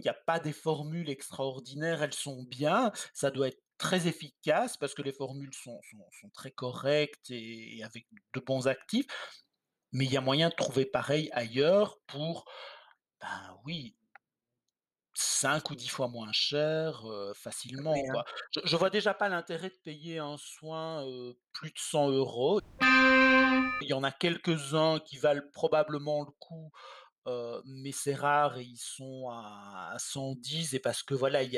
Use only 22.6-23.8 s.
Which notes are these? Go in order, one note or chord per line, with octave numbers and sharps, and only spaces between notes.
C4 C5 D#6 A6 D7